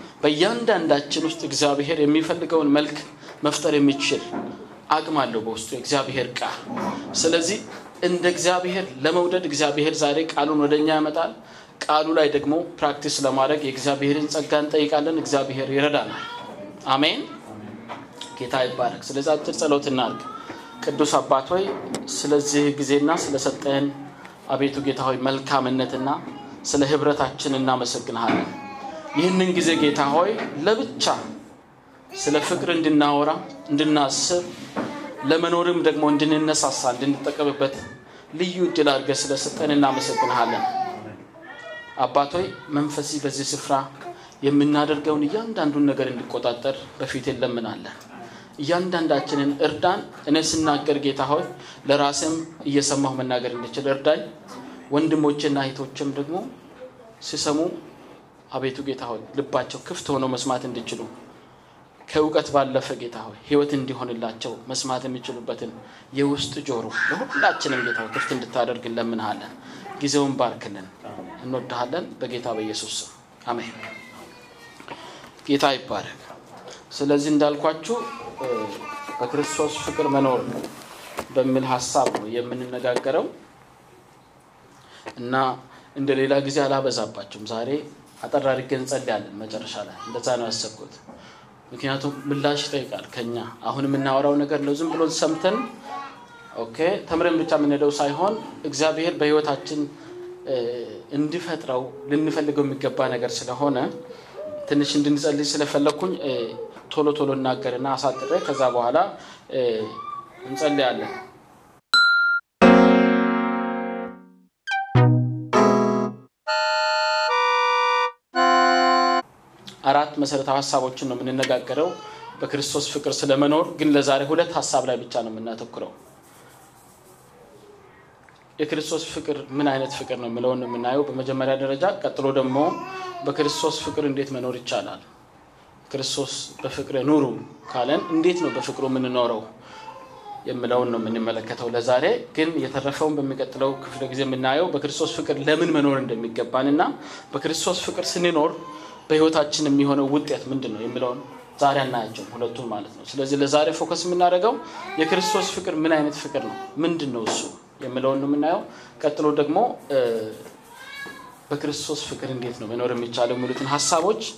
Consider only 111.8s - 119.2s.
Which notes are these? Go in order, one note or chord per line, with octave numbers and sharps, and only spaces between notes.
F6
F#3 A#3 C4
G5 G6
B2 B3 D#4
B2 G#3 C4 E4 A4
D#5 A5 F6 F#6
B4 A#5 D6
C4 F4 F#5 F#6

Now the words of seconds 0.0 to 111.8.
በእያንዳንዳችን ውስጥ እግዚአብሔር የሚፈልገውን መልክ መፍጠር የሚችል አቅም አለው በውስጡ የእግዚአብሔር ቃል። ስለዚህ እንደ እግዚአብሔር ለመውደድ እግዚአብሔር ዛሬ ቃሉን ወደኛ ያመጣል። ቃሉ ላይ ደግሞ practice ለማድረግ የእግዚአብሔርን ጸጋ እንጠይቃለን። እግዚአብሔር ይረዳናል። አሜን። ጌታ ይባረክ። ስለዚህ አጭር ጸሎት እናድርግ። ቅዱስ አባት ሆይ ስለዚህ ጊዜና ስለሰጠህን አቤቱ ጌታ ሆይ መልካምነትና ስለ ህብረታችን እናመሰግንሃለን። ይህንን ጊዜ ጌታ ሆይ ለብቻ ስለ ፍቅር እንድናወራ እንድናስብ ለመኖርም ደግሞ እንድንነሳሳ እንድንጠቀምበት ልዩ እድል አድርገህ ስለሰጠን እናመሰግንሃለን። አባቶይ መንፈሲ በዚህ ስፍራ የምናደርገውን እያንዳንዱን ነገር እንዲቆጣጠር በፊት እንለምናለን። እያንዳንዳችንን እርዳን። እኔ ስናገር ጌታ ሆይ ለራሴም እየሰማሁ መናገር እንድችል እርዳኝ። ወንድሞቼና እህቶችም ደግሞ ሲሰሙ አቤቱ ጌታ ሆይ ልባቸው ክፍት ሆነው መስማት እንዲችሉ ከእውቀት ባለፈ ጌታ ሆይ ህይወት እንዲሆንላቸው መስማት የሚችሉበትን የውስጥ ጆሮ ለሁላችንም ጌታ ሆይ ክፍት እንድታደርግ እንለምንሃለን። ጊዜውን ባርክልን። እንወድሃለን በጌታ በኢየሱስ ስም አሜን። ጌታ ይባረክ። ስለዚህ እንዳልኳችሁ በክርስቶስ ፍቅር መኖር በሚል ሀሳብ ነው የምንነጋገረው እና እንደ ሌላ ጊዜ አላበዛባቸውም። ዛሬ አጠር አድርጌ እንጸልያለን መጨረሻ ላይ እንደዛ ነው ያሰብኩት። ምክንያቱም ምላሽ ይጠይቃል ከኛ አሁን የምናወራው ነገር ነው ዝም ብሎ ሰምተን okay ተምረን ብቻ የምንሄደው ሳይሆን እግዚአብሔር በህይወታችን እንዲፈጥረው ልንፈልገው የሚገባ ነገር ስለሆነ ትንሽ እንድንጸልይ ስለፈለግኩኝ ቶሎ ቶሎ እናገርና አሳጥሬ ከዛ በኋላ እንጸልያለን።